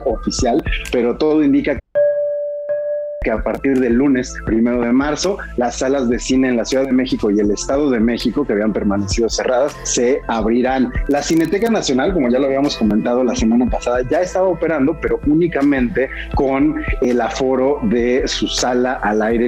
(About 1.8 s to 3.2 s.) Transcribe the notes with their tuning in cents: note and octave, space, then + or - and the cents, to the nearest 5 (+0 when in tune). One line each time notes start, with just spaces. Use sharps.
D5 -10
D5 +5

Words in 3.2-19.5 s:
que a partir del lunes, primero de marzo, las salas de cine en la Ciudad de México y el Estado de México, que habían permanecido cerradas, se abrirán. La Cineteca Nacional, como ya lo habíamos comentado la semana pasada, ya estaba operando, pero únicamente con el aforo de su sala al aire